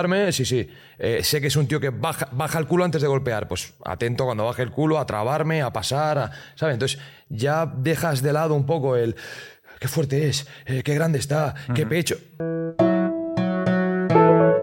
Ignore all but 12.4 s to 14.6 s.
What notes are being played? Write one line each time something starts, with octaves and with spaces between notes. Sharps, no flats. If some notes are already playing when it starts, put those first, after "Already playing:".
Already playing: E3
F#3 E4 E5
F#3
F#3
E3
A4
B4
C#5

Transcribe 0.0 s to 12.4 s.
sí, sí. Eh, sé que es un tío que baja, baja el culo antes de golpear. Pues atento cuando baje el culo, a trabarme, a pasar, a- ¿sabes? Entonces ya dejas de lado un poco el qué fuerte es, eh, qué grande está, qué pecho.